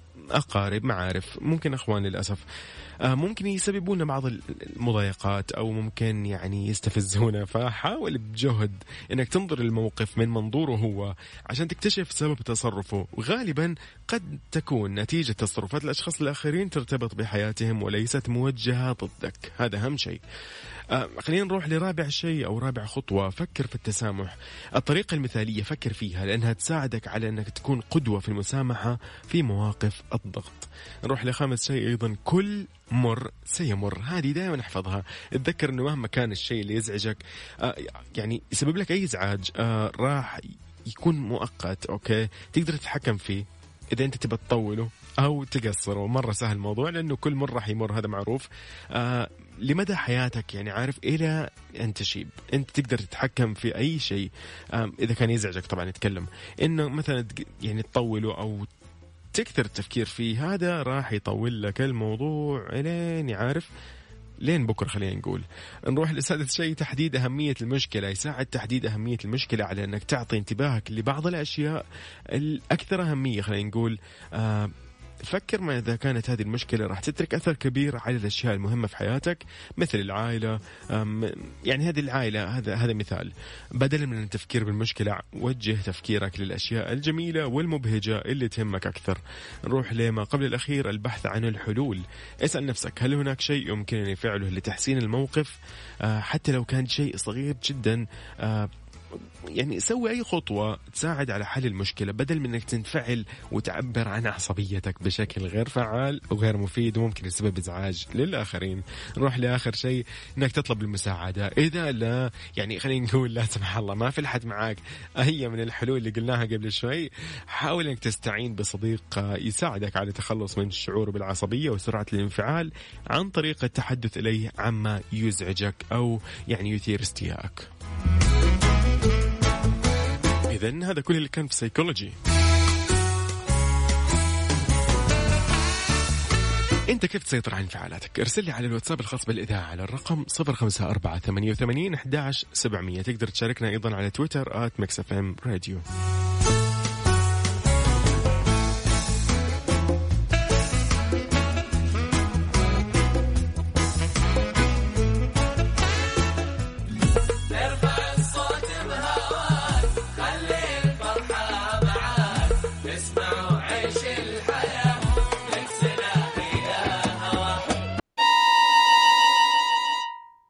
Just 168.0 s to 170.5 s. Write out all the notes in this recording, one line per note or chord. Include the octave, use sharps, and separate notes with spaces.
A#5 B5